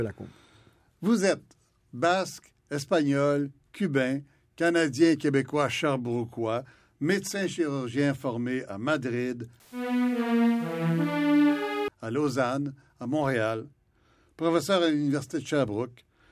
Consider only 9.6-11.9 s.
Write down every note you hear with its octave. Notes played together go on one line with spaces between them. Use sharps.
B3
A#3
E3
D4
G#4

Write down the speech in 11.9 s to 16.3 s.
à Lausanne, à Montréal, professeur à l'Université de Sherbrooke,